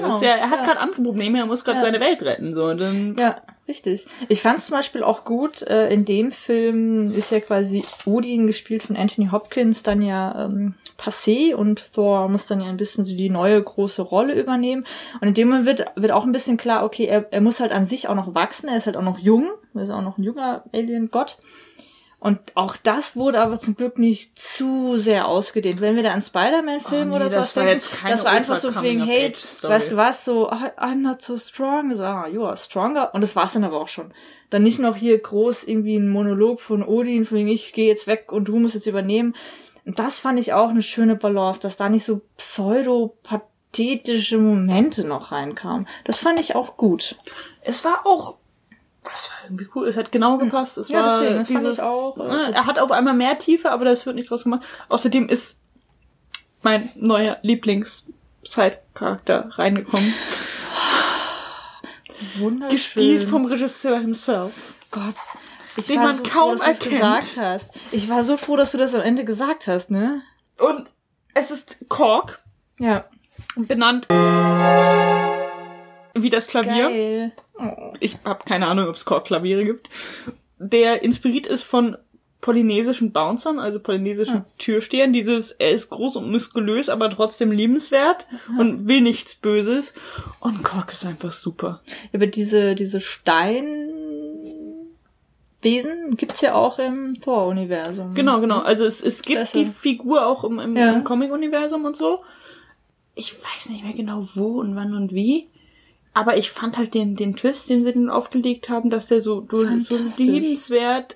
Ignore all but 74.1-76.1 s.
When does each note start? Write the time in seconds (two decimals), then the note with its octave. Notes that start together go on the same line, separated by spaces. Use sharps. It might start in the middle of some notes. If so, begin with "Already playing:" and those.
Already playing: F3 G#4 C5 E5
74.56 G#4 C#5 F5 A5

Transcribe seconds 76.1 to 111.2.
wie das Klavier. Geil. Ich habe keine Ahnung, ob es Kork-Klaviere gibt der inspiriert ist von polynesischen Bouncern, also polynesischen Türstehern. Dieses, er ist groß und muskulös, aber trotzdem liebenswert und will nichts Böses. Und Kork ist einfach super. Aber diese, diese Steinwesen gibt's ja auch im Thor-Universum. Genau, genau. Also es, es gibt Klasse. die Figur auch im, im, Ja. im Comic-Universum und so. Ich weiß nicht mehr genau wo und wann und wie. Aber ich fand halt den, den Twist, den sie dann aufgelegt haben, dass der so, so liebenswert,